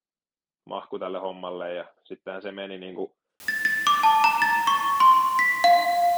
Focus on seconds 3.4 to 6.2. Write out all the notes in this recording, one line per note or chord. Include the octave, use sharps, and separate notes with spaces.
A6
A6
D6
A5
A#5
A6
C#6
C6
B6
F5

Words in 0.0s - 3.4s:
mahku tälle hommalle. Ja sittenhän se meni niin kuin